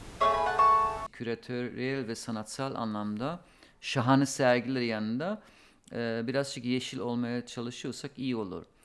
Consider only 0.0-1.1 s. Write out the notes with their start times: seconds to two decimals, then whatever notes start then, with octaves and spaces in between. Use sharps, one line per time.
0.21 A3 C#4 G#4 C#5 E5
0.33 G#5 B5
0.46 F#5 A5
0.58 A5 C#6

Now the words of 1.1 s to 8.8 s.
küratöryel ve sanatsal anlamda şahane sergiler yanında e, birazcık yeşil olmaya çalışıyorsak iyi olur.